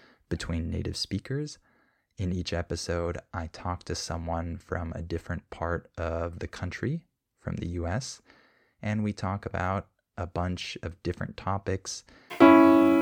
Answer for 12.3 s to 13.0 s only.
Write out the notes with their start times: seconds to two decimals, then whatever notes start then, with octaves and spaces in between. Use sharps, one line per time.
12.40 C#4 E4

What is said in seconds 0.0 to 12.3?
between native speakers. In each episode, I talk to someone from a different part of the country, from the US, and we talk about a bunch of different topics,